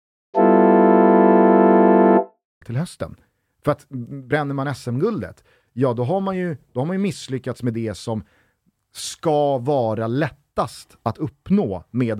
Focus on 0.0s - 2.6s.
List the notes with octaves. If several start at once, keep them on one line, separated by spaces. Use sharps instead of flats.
G3 B3 E4 F4 A4